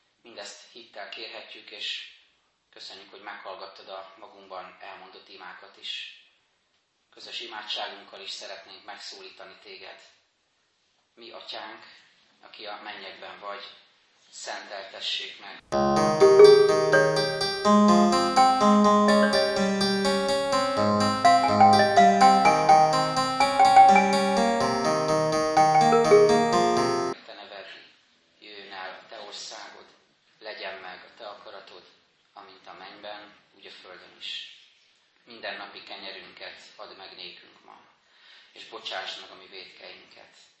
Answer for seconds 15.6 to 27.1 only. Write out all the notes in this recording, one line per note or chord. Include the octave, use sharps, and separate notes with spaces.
C#2
D#3
D#3 G4
G#4
G4
D#3
D#3 C#5
G4
G4
G#3
F3
C4
C4 G5
G#3
G#3
C#4 D#5
C#5
G4 D#5
G3
G4
C#4
C#4
C4
G#2
C4
C4 F5
G#5
G#2
G5
G4
D#5
G3 F5
C4 G5
D#3 G#5
D#3 G5
C4
C4
C#4 G#5
G5
C#4
G5
G3
G#5
C#4
A#3
C3
D#3
D#3
D#3
D#3 G5
G5
A#3
A#4
D#3
G#4
A#3
F3
C3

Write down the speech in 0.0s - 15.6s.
mindezt hittel kérhetjük, és köszönjük, hogy meghallgattad a magunkban elmondott imákat is. Közös imádságunkkal is szeretnénk megszólítani téged. Mi, atyánk, aki a mennyekben vagy, szenteltessék meg